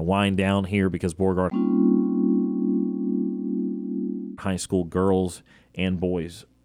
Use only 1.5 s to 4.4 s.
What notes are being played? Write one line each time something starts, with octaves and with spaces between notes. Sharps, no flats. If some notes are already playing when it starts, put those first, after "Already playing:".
G3 A#3 C4 C#4 D#4 F4